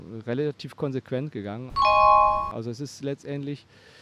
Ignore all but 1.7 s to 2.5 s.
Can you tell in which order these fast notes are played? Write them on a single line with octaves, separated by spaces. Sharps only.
C#6 C6 G#5 D#5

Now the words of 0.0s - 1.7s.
relativ konsequent gegangen.